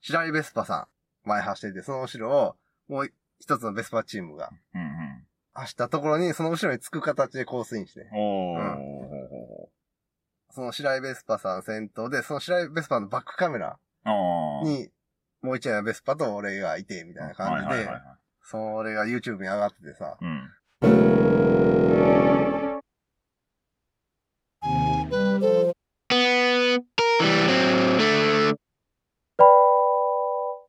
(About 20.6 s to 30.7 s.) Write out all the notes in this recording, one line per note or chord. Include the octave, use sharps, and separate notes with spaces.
E1 C#3 F#3 A3 A#4
C#4 A4 D5
D#2 C3 G#5
G3 B4
F3 A4 C5
B3
A#4
E3 G3
F#3 C4
D3 A3
B4 D5 G5 B5